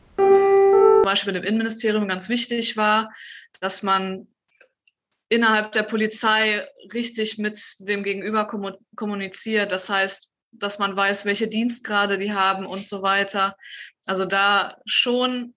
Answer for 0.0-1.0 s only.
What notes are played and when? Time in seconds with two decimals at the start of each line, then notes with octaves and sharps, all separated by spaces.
0.18 G4
0.73 A4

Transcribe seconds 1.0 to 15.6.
Beispiel im Innenministerium ganz wichtig war, dass man innerhalb der Polizei richtig mit dem Gegenüber kommuniziert. Das heißt, dass man weiß, welche Dienstgrade die haben und so weiter. Also da schon,